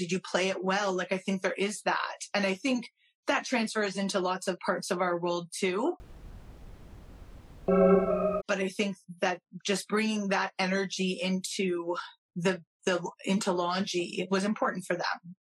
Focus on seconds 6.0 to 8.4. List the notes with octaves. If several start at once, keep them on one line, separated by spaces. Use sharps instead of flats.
F#3 G4 C#5 E5
D#5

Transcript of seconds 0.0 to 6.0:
Did you play it well? Like, I think there is that. And I think that transfers into lots of parts of our world too.